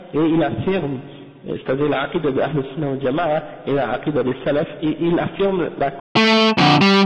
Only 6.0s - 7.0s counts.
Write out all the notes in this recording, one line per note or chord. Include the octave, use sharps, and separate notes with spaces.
A3
F2 D3
G3